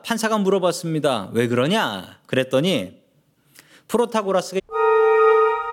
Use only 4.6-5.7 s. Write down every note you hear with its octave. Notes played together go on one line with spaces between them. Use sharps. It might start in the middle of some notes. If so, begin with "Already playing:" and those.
A4 A#4 G5 D#6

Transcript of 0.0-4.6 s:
판사가 물어봤습니다. 왜 그러냐? 그랬더니 프로타고라스가